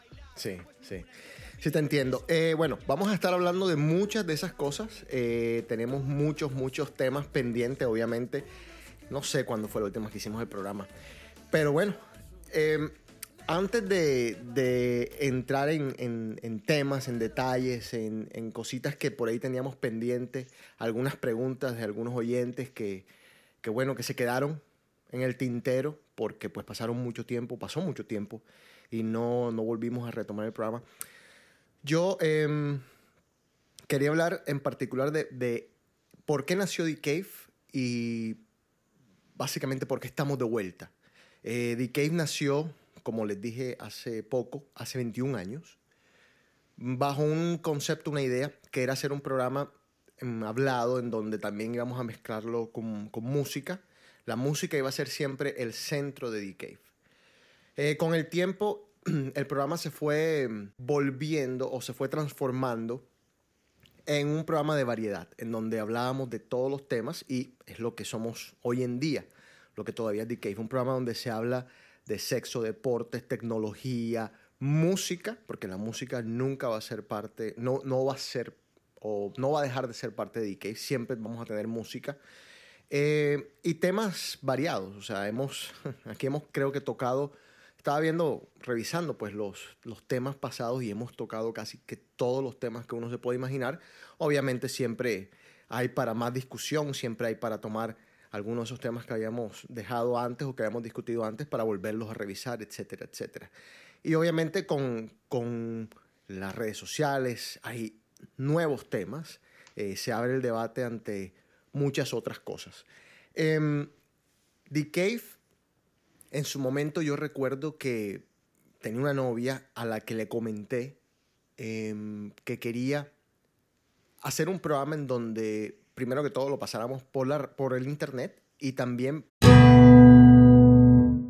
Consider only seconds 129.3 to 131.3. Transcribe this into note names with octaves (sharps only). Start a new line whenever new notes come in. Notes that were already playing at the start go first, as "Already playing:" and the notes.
D2 B2 B4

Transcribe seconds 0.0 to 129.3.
Sí, sí. Sí, te entiendo. Eh, bueno, vamos a estar hablando de muchas de esas cosas. Eh, tenemos muchos, muchos temas pendientes, obviamente. No sé cuándo fue la última que hicimos el programa. Pero bueno, eh, antes de, de entrar en, en- en temas, en detalles, en, en cositas que por ahí teníamos pendientes, algunas preguntas de algunos oyentes que, que bueno, que se quedaron en el tintero porque pues pasaron mucho tiempo, pasó mucho tiempo y no, no volvimos a retomar el programa. Yo em, quería hablar en particular de, de por qué nació The Cave y básicamente por qué estamos de vuelta. Eh, The Cave nació, como les dije hace poco, hace 21 años, bajo un concepto, una idea, que era hacer un programa em, hablado en donde también íbamos a mezclarlo con, con música. La música iba a ser siempre el centro de The Cave. Eh, con el tiempo, el programa se fue mm, volviendo o se fue transformando en un programa de variedad, en donde hablábamos de todos los temas y es lo que somos hoy en día, lo que todavía es Cave, un programa donde se habla de sexo, deportes, tecnología, música, porque la música nunca va a ser parte, no, no va a ser o no va a dejar de ser parte de Cave, siempre vamos a tener música. Eh, y temas variados, o sea, hemos, aquí hemos creo que tocado, estaba viendo, revisando pues los, los temas pasados y hemos tocado casi que todos los temas que uno se puede imaginar. Obviamente siempre hay para más discusión, siempre hay para tomar algunos de esos temas que habíamos dejado antes o que habíamos discutido antes para volverlos a revisar, etcétera, etcétera. Y obviamente con, con las redes sociales hay nuevos temas, eh, se abre el debate ante muchas otras cosas. Cave en su momento yo recuerdo que tenía una novia a la que le comenté em, que quería hacer un programa en donde, primero que todo, lo pasáramos por, el internet y también